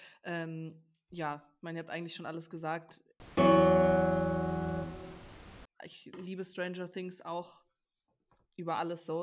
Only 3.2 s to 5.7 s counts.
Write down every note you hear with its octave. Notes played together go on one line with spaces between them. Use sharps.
E2 F#3 F#4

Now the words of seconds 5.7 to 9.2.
Ich liebe Stranger Things auch über alles so.